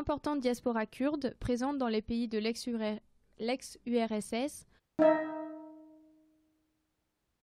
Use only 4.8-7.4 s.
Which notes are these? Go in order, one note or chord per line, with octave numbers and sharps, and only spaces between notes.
D#4 E5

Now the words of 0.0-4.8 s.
importante diaspora kurde présente dans les pays de l'ex-URSS,